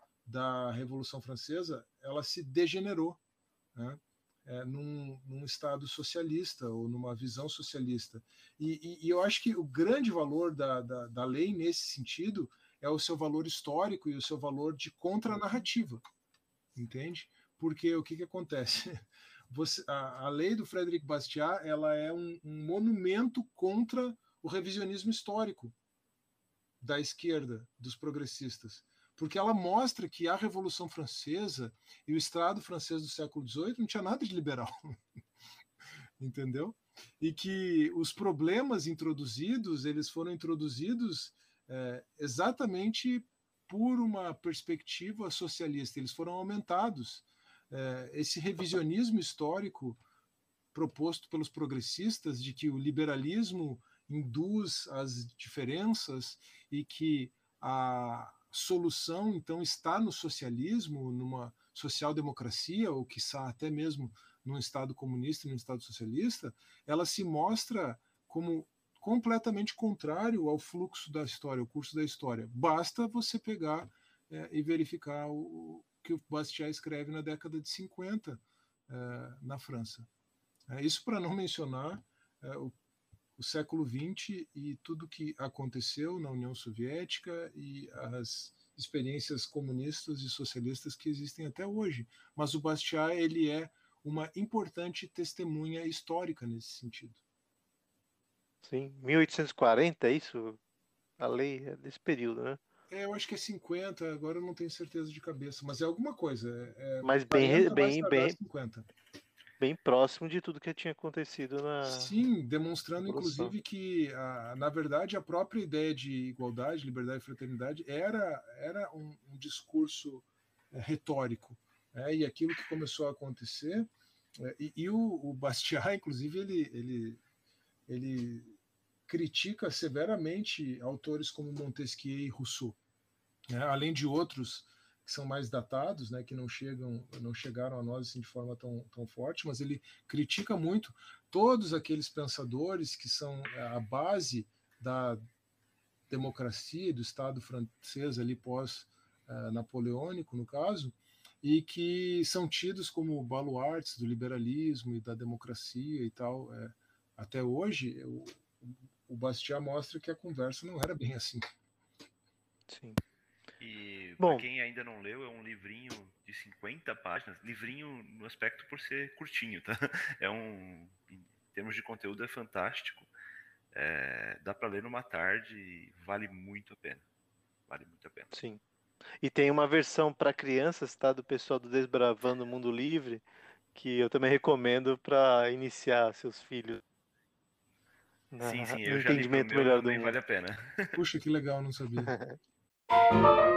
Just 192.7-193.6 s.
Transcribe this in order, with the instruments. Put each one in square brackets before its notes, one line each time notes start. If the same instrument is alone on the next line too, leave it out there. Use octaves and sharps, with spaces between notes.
[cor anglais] A#4 [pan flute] F5 [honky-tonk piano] B5
[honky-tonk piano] A1 [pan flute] F4
[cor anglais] A4 [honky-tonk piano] D5 D6 D#6
[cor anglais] F3 [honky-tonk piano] D#5 D#6